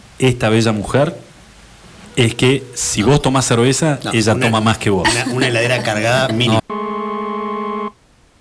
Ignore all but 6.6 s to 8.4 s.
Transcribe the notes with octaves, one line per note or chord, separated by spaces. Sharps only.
G#3 A3 G#4 C6 C#6